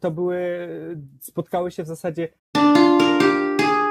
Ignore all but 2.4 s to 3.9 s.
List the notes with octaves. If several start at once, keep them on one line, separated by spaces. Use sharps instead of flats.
D4
F4
A#4
G4
G#4